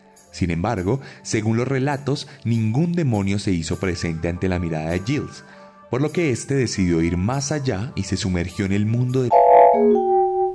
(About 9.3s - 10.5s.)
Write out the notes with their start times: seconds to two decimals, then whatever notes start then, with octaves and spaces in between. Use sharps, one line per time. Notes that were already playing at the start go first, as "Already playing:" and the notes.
9.31 B4 C#5 E5 F5 G#5 A5
9.73 A#3 G#4
9.91 F#4 G5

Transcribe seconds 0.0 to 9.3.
Sin embargo, según los relatos, ningún demonio se hizo presente ante la mirada de Giles, por lo que éste decidió ir más allá y se sumergió en el mundo de